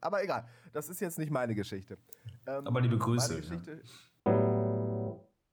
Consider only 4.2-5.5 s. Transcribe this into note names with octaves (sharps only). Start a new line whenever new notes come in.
A2 F#3 G3 B3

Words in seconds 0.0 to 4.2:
Aber egal, das ist jetzt nicht meine Geschichte. Ähm, aber liebe Grüße. Geschichte,